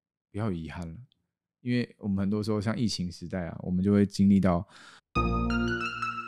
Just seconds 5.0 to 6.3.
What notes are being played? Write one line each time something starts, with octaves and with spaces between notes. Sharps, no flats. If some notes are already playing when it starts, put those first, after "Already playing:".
A#1 A#2 F3 A#3 D#6
F6
F#6
E6
F6
E6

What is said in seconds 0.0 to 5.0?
不要有遗憾了。因为我们很多时候像疫情时代啊，我们就会经历到，